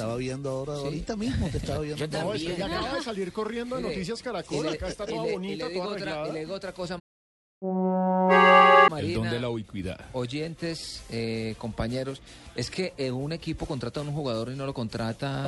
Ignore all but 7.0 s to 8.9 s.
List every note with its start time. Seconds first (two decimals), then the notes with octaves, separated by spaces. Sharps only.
7.64 F#3
8.29 G4 G#4 C#5